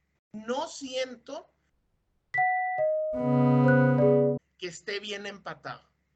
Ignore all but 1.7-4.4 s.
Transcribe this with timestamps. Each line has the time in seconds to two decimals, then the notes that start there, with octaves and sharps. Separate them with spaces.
2.34 F#5 B6
2.78 D#5
3.17 C#3 B3
3.64 C5 F#6
3.98 G#4 D5